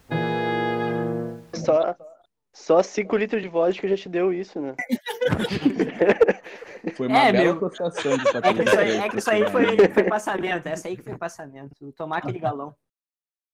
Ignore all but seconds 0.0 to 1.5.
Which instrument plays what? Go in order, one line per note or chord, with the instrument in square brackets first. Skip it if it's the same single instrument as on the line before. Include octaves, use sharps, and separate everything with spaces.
[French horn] A#2 [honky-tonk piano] E3 [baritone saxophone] G#4